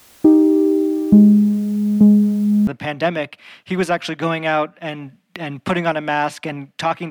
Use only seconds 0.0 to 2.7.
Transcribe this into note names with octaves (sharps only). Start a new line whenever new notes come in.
D#4 G4
G#3
G#3